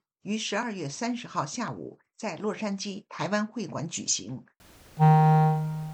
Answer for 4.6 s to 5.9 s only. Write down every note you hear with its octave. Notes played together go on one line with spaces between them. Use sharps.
D#3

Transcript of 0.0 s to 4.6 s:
于十二月三十号下午在洛杉矶台湾会馆举行。